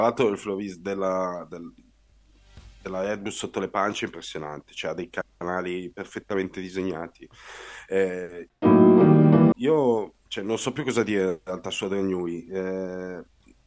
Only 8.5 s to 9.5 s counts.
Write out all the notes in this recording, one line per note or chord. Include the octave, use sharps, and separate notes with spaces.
A2 F#3 A#3 D#4
D#3 G3 A#3 D#4
E3 G3 A#3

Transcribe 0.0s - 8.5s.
l'altro il flow vis della, del, della Red Bull sotto le pance impressionante, cioè ha dei canali perfettamente disegnati. Eh,